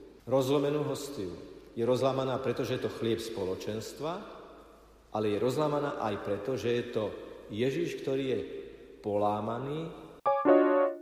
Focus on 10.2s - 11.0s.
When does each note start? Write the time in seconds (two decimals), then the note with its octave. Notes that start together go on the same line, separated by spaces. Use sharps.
10.26 C#5 G#5 D6
10.45 D4 F4 F#4 C#5 D#5